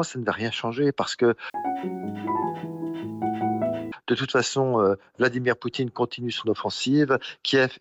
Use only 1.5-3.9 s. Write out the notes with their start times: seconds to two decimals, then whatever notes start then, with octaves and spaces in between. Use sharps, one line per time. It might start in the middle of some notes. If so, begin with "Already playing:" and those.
1.54 G#5
1.64 C#4 F#5
1.83 F#3
2.03 G#2
2.24 E4 B5
2.35 A5
2.42 E3 G#5
2.63 E3
2.82 E4
3.02 A2
3.22 A2 F#5
3.41 A2 F#5
3.61 E2 E5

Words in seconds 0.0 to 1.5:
ça ne va rien changer parce que